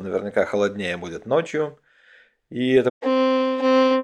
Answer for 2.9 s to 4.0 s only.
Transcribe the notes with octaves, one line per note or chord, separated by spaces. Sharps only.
C4
C4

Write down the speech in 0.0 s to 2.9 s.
наверняка холоднее будет ночью. И это